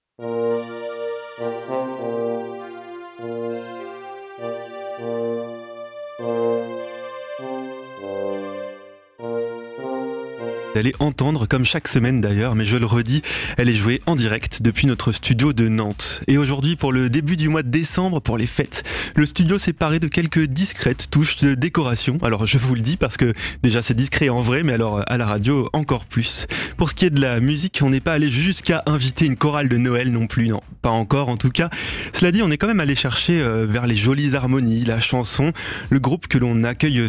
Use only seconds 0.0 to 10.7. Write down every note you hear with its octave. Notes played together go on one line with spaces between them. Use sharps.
A#2 A#4
D5
A#4
A#2 G4
C3
A#2
F4
A#2 F4
C5
G4
A#2 D5
A#2
A#2 C5
D5
C3 C5
G2 C5
D5
A#2 A#4
C3 A#4
A#2 C5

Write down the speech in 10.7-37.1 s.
allez entendre comme chaque semaine d'ailleurs. Mais je le redis, elle est jouée en direct depuis notre studio de Nantes. Et aujourd'hui, pour le début du mois de décembre, pour les fêtes, le studio s'est paré de quelques discrètes touches de décoration. Alors je vous le dis parce que déjà c'est discret en vrai, mais alors à la radio encore plus. Pour ce qui est de la musique, on n'est pas allé jusqu'à inviter une chorale de Noël non plus, non, pas encore en tout cas. Cela dit, on est quand même allé chercher euh, vers les jolies harmonies, la chanson. Le groupe que l'on accueille